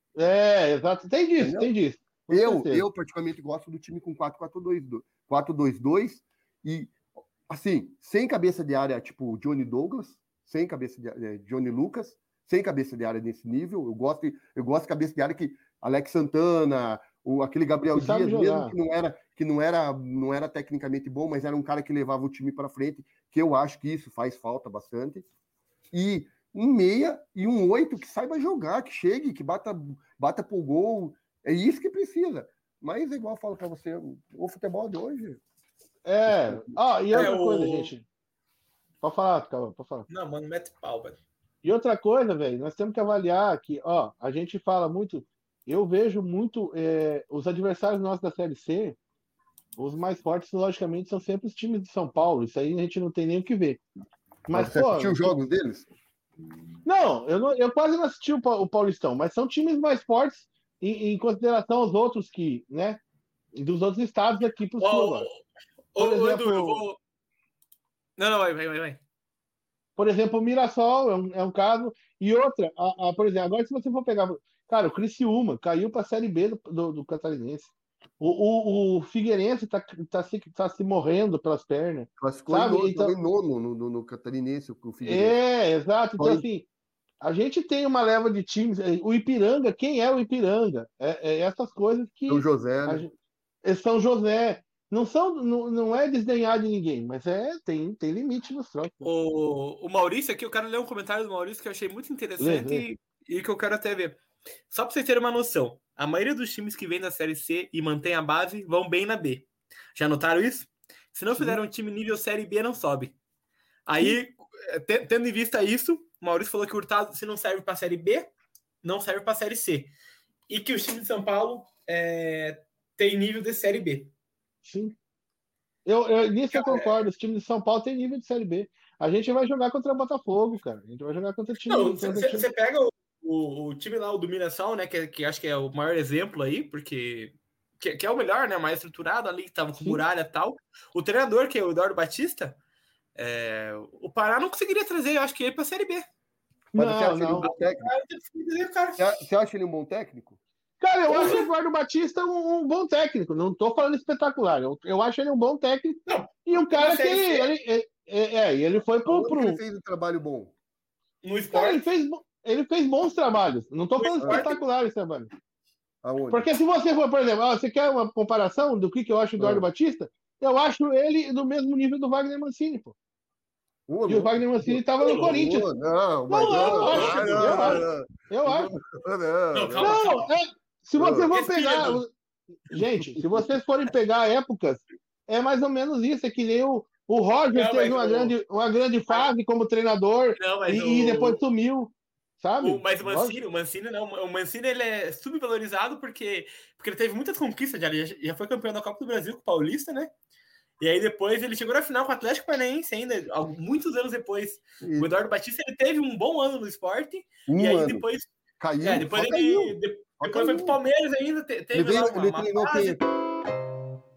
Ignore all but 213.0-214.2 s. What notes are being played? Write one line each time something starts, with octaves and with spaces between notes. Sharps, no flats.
C#4 E4 F#4 G#4 B4 C5
C3 C5 D#5 F#5 G#5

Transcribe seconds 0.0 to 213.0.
É, exato. Tem disso, Entendeu? tem disso. Com Eu, certeza. eu particularmente gosto do time com 4-4-2, 4-2-2 e assim, sem cabeça de área, tipo Johnny Douglas, sem cabeça de eh, Johnny Lucas, sem cabeça de área nesse nível. Eu gosto, de- eu gosto de cabeça de área que Alex Santana, o, aquele Gabriel Dias, mesmo que não era que não era não era tecnicamente bom, mas era um cara que levava o time para frente, que eu acho que isso faz falta bastante. E um meia e um oito que saiba jogar, que chegue, que bata bata pro gol. É isso que precisa. Mas é igual eu falo para você, o futebol de hoje. É. Ó, e outra É, o- coisa, gente. Pode falar, calma, pode falar. Não, mano, mete pau, velho. E outra coisa, velho, nós temos que avaliar que, ó, a gente fala muito, eu vejo muito é, os adversários nossos da Série C, os mais fortes, logicamente, são sempre os times de São Paulo. Isso aí a gente não tem nem o que ver. Mas, você pô, assistiu os jogos deles? não, eu, não, eu quase não assisti o, o Paulistão, mas são times mais fortes em, em consideração aos outros que, né, dos outros estados aqui pro sul Ô, agora. ô, exemplo- Edu, eu vou. Não, não, vai, vai, vai. Por exemplo, o Mirassol é um, é um caso. E outra, a, a, por exemplo, agora se você for pegar. Cara, o Criciúma caiu para a Série B do, do, do Catarinense. O, o, o Figueirense está tá se, tá se morrendo pelas pernas. Classificou sabe? Em, então, em nono no, no, no Catarinense, o Figueirense. É, exato. Então, Foi. assim, a gente tem uma leva de times. É, o Ipiranga, quem é o Ipiranga? É, é essas coisas que. São José. Né? Gente, é São José. Não, são, não, não é desdenhar de ninguém, mas é tem, tem limite nos trocos. O, o Maurício aqui, eu quero ler um comentário do Maurício que eu achei muito interessante lê, lê. E, e, que eu quero até ver. Só para vocês terem uma noção, a maioria dos times que vem da Série C e mantém a base vão bem na B. Já notaram isso? Se não fizeram um time nível Série B, não sobe. Aí, tendo em vista isso, o Maurício falou que o Hurtado, se não serve para Série B, não serve para Série C. E que o time de São Paulo é, tem nível de Série B. Sim. Eu, eu, nisso cara, eu concordo. Os times de São Paulo têm nível de Série B. A gente vai jogar contra o Botafogo, cara. A gente vai jogar contra o time. Você pega o, o, o, time lá, o do Mirassol, né? Que, que acho que é o maior exemplo aí, porque. Que, que é o melhor, né? Mais estruturado ali, que tava com Sim. muralha e tal. O treinador, que é o Eduardo Batista, é, o Pará não conseguiria trazer, eu acho que ele para a Série B. Mas não, você acha não. ele um bom técnico? Você acha ele um bom técnico? Cara, eu acho o Eduardo Batista um, um, bom técnico. Não tô falando espetacular. Eu, eu acho ele um bom técnico. Não, e um cara que ele, ele, é, é, ele foi pro, pro. Ele fez um trabalho bom. No esporte. Cara, ele, fez, ele fez bons trabalhos. Não tô falando espetaculares trabalhos. Aonde? Porque se você for, por exemplo, você quer uma comparação do que, que eu acho do Eduardo ah. Batista? Eu acho ele do mesmo nível do Wagner Mancini, pô. Uh, e o Wagner Mancini estava no Corinthians. Não, mas não, eu acho. Eu acho. Não, é, se você for pegar. Gente, se vocês forem pegar épocas, é mais ou menos isso. É que nem o, o Roger não, teve uma, grande, uma grande fase como treinador não, e, o... e, depois sumiu. Sabe? O, mas o Mancini, o Mancini não. O Mancini ele é subvalorizado porque, porque ele teve muitas conquistas. Já, já foi campeão da Copa do Brasil com o Paulista, né? E aí depois ele chegou na final com o Atlético Paranaense ainda, muitos anos depois. O Eduardo Batista ele teve um bom ano no esporte. Um e aí ano. depois. Caiu. É, depois ele. Caiu. Depois foi pro Palmeiras ainda, teve ele, veio, uma, ele treinou quem aqui?